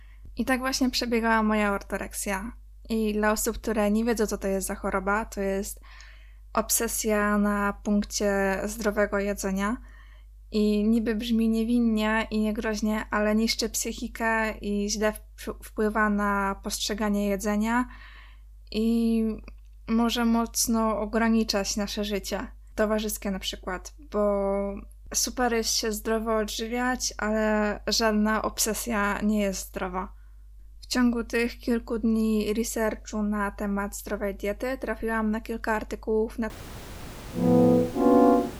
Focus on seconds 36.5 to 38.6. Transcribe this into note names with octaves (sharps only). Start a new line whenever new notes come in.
A2 F3 B3
A#3 B3 C#4 D4 F4 F#4